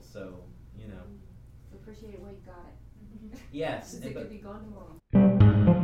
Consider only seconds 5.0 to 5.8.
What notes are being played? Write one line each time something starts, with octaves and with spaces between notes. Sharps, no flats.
B2 G3
G#2
F3